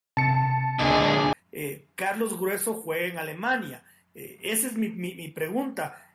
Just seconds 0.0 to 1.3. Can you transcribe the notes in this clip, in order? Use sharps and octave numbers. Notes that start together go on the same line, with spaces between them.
C3 A5 C#7
C#2 A#2 D3 G#4 D#5 D#6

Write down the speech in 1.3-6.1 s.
eh, Carlos Grueso juega en Alemania. Eh, esa es mi, pregunta.